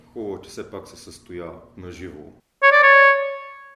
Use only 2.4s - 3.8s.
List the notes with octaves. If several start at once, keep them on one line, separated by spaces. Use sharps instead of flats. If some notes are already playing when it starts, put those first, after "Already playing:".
C#5
D5
C#5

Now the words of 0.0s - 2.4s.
Хубаво, че все пак се състоя на живо,